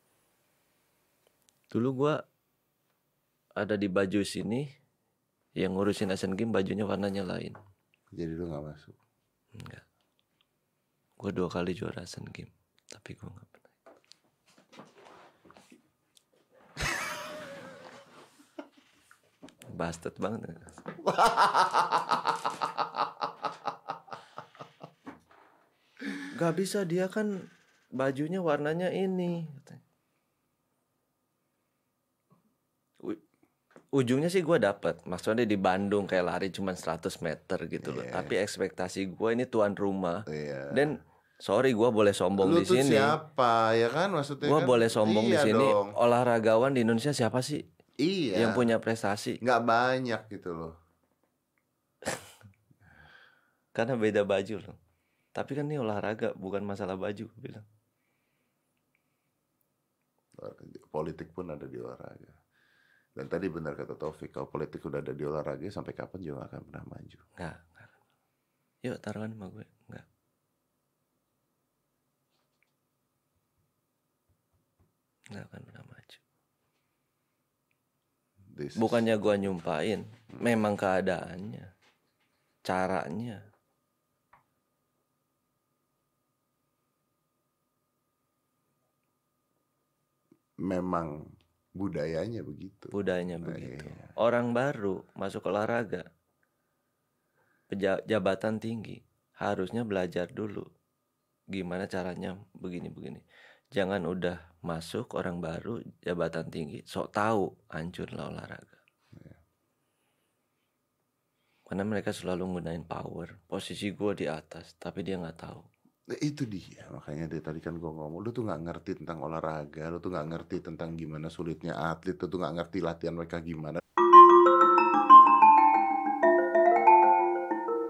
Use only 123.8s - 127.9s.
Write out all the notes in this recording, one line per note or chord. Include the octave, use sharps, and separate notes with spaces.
F4 D6
F4 C6
F4 D6
C5 E6
E4 E6
E4 A#5
D4 D6
D4 C6
D4 A#5
D4 A5
E4 G5
E4 G5
D4
D4
F4 E5
C5
F4 E5
F5
A#4 G5
F4 A5
C5 G5
F4
C5
E4
A#4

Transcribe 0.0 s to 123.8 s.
Dulu gue ada di baju sini yang ngurusin Asian Games bajunya warnanya lain. Jadi lu nggak masuk. Enggak. Gue dua kali juara Asian Games, tapi gue nggak pernah. Bastard banget. Gak bisa dia kan bajunya warnanya ini. U- Ujungnya sih gue dapet Maksudnya di Bandung kayak lari cuma 100 meter gitu loh Tapi ekspektasi gue ini tuan rumah Iya. Dan sorry gue boleh sombong Lu di tuh sini siapa ya kan maksudnya Gue kan? boleh sombong Iya di sini dong. Olahragawan di Indonesia siapa sih Iya. Yang punya prestasi nggak banyak gitu loh. Karena beda baju loh Tapi kan ini olahraga bukan masalah baju gue bilang Politik pun ada di olahraga. Dan tadi benar kata Taufik, kalau politik udah ada di olahraga sampai kapan juga akan pernah maju. Enggak, enggak. Yuk taruhan sama gue Enggak Enggak akan pernah maju This Bukannya gua nyumpain, memang keadaannya, caranya. Memang budayanya begitu. Budayanya begitu. Orang baru masuk olahraga, jabatan tinggi, harusnya belajar dulu gimana caranya begini-begini. Jangan udah masuk orang baru jabatan tinggi, sok tahu hancurlah olahraga. Karena mereka selalu gunain power, posisi gua di atas, tapi dia nggak tahu. Nah, itu dia. Makanya dari tadi kan gue ngomong lu tuh nggak ngerti tentang olahraga lu tuh nggak ngerti tentang gimana sulitnya atlet lu tuh nggak ngerti latihan mereka gimana.